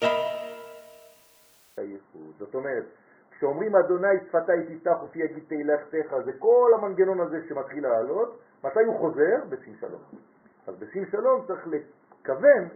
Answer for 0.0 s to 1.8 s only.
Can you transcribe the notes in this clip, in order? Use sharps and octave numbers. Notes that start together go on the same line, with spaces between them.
A#4 D#5 E5 F#5 B5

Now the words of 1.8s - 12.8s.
הייחוד. זאת אומרת, כשאומרים אדוני שפתי תפתח ופי יגיד תהילתך, זה כל המנגנון הזה שמתחיל לעלות, מתי הוא חוזר? בשים שלום. אז בשים שלום צריך לכוון,